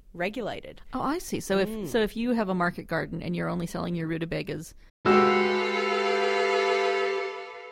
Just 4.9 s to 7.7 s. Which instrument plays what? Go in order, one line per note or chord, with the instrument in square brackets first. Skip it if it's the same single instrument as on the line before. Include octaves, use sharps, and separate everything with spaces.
[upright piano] G#3 F#4 [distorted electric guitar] G4 [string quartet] A4 B4 F5 [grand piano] E6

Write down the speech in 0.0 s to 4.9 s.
regulated. Oh, I see. So if so, if you have a market garden and you're only selling your rutabagas